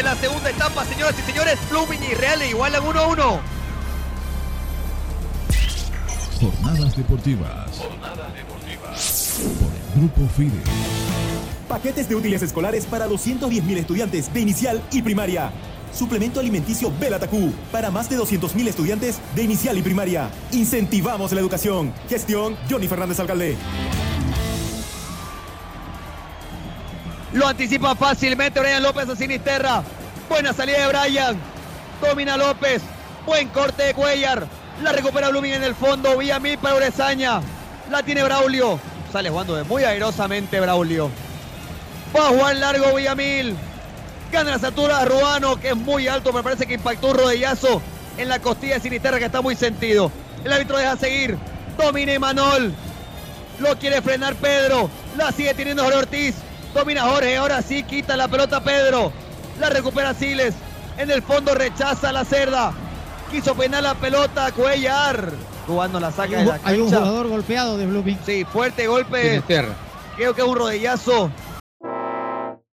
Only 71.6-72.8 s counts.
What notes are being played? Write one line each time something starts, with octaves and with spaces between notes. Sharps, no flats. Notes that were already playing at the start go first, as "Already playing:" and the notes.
F#2 A#2 C4 E4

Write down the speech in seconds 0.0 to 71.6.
en la segunda etapa, señoras y señores. Blooming y Real igualan 1 a 1. Jornadas deportivas. Jornadas deportivas. Por el Grupo FIDE. Paquetes de útiles escolares para 210.000 estudiantes de inicial y primaria. Suplemento alimenticio Belatacú para más de 200.000 estudiantes de inicial y primaria. Incentivamos la educación. Gestión Johnny Fernández Alcalde. Lo anticipa fácilmente Brian López a Sinisterra. Buena salida de Brian. Domina López. Buen corte de Cuellar. La recupera Blooming en el fondo. Vía para Urezaña. La tiene Braulio. Sale jugando de muy airosamente Braulio. Va a jugar largo Villamil. Gana la alturas Ruano, que es muy alto. Me parece que impactó un rodillazo en la costilla de Sinisterra, que está muy sentido. El árbitro deja seguir. Domina Imanol. Lo quiere frenar Pedro. La sigue teniendo Jorge Ortiz. Domina Jorge. Ahora sí quita la pelota Pedro. La recupera Siles. En el fondo rechaza la cerda. Quiso penar la pelota Cuellar. Jugando la saca Hay de un, la hay un cancha. jugador golpeado de Blooming. Sí, fuerte golpe. Sinisterra. Creo que es un rodillazo